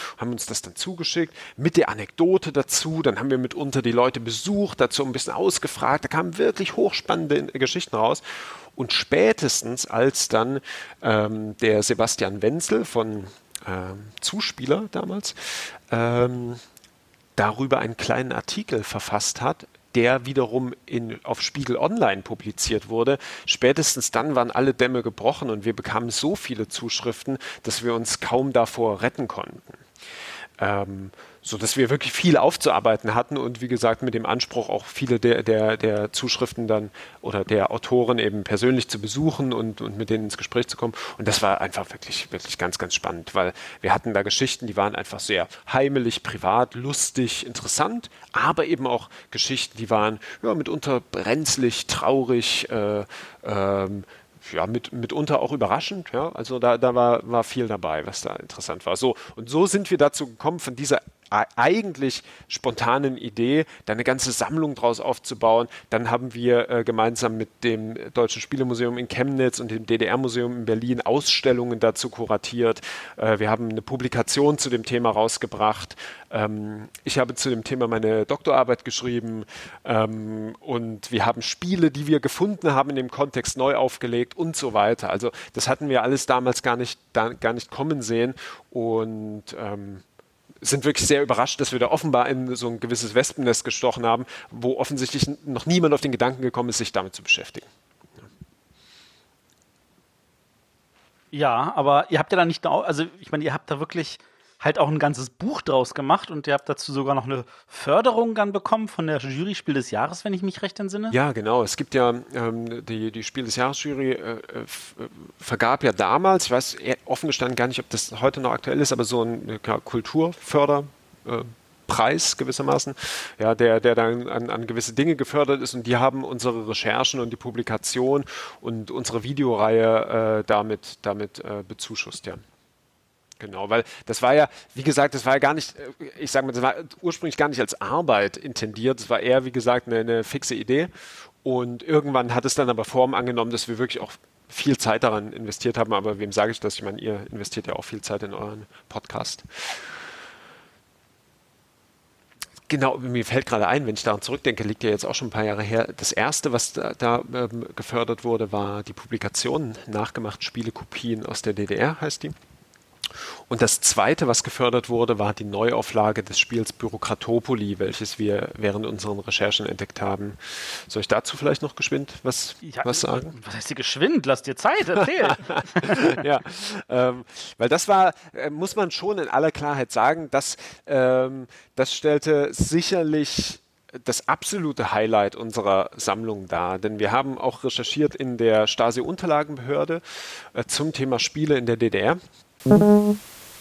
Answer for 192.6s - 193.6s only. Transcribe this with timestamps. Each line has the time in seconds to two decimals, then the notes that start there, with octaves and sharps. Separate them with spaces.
192.66 C3
192.71 G#3
192.76 E3
192.81 G#3